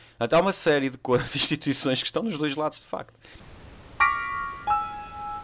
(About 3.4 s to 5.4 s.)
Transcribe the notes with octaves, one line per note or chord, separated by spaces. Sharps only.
C#6 D6 F6 A#6 B6 D7
G#5 E6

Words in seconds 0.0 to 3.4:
Há uma série de, co- de instituições que estão nos dois lados, de facto.